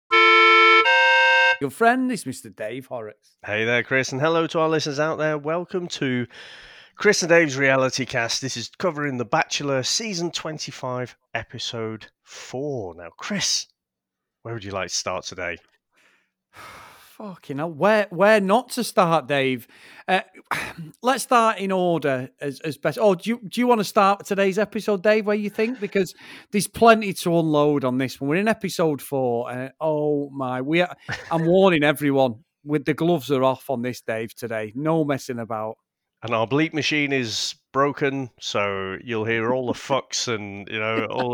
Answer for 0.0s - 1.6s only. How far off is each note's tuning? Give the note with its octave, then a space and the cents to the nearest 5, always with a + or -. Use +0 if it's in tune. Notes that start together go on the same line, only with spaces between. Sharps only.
F4 -25 A4 +20
C5 +0 F#5 -40 A#5 +0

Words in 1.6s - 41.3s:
good friend is Mr. Dave Horrocks. Hey there, Chris, and hello to our listeners out there. Welcome to Chris and Dave's Reality Cast. This is covering The Bachelor Season 25, Episode 4. Now, Chris, where would you like to start today? Fucking hell, where where not to start, Dave? Uh, let's start in order as, as best. Oh, do you do you want to start today's episode, Dave? Where you think because there's plenty to unload on this one. We're in episode four. Uh, oh my, we are, I'm warning everyone with the gloves are off on this, Dave. Today, no messing about. And our bleep machine is broken, so you'll hear all the fucks and you know all